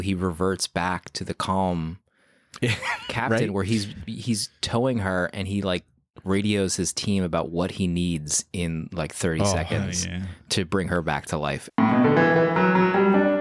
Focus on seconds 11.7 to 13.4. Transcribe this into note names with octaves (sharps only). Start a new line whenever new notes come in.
A2
B2
D3
E3
E3
F#3
F#3
G3
D4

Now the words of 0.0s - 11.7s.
He reverts back to the calm captain, Right? where he's he's towing her, and he like radios his team about what he needs in like thirty Oh, seconds yeah. to bring her back to life.